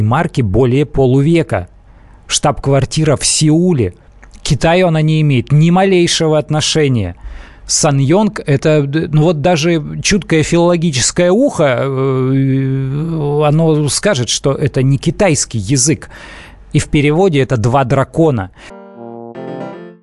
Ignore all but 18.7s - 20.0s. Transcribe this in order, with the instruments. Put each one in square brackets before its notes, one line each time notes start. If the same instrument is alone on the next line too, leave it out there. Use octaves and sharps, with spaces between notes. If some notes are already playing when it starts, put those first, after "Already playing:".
Already playing: [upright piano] G3 A#3
[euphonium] A#2
[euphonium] C3 [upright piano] F3 A3
[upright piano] D3 F3
E3 G3
F3 A3